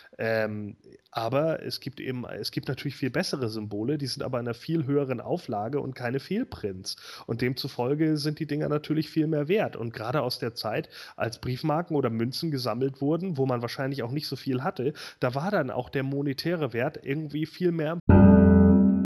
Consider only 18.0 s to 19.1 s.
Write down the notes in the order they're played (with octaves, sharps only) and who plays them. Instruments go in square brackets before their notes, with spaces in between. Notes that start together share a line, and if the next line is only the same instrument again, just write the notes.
[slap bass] F2 [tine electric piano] G3 A3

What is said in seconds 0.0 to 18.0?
Ähm, Aber es gibt eben, es gibt natürlich viel bessere Symbole, die sind aber in einer viel höheren Auflage und keine Fehlprints. Und demzufolge sind die Dinger natürlich viel mehr wert. Und gerade aus der Zeit, als Briefmarken oder Münzen gesammelt wurden, wo man wahrscheinlich auch nicht so viel hatte, da war dann auch der monetäre Wert irgendwie viel mehr im